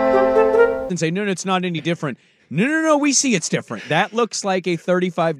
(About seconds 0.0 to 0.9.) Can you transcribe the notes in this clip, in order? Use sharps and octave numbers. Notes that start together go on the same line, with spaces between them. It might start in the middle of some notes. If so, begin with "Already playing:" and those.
Already playing: A3 C4
G4
A4
A4
A#4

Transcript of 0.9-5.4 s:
and say, no, no, it's not any different. No, no, no, we see it's different. That looks like a thirty-five